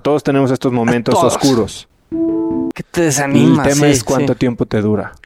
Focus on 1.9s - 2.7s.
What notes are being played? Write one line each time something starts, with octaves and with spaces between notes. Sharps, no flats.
E4
A4
C4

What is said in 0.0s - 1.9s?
Todos tenemos estos momentos oscuros.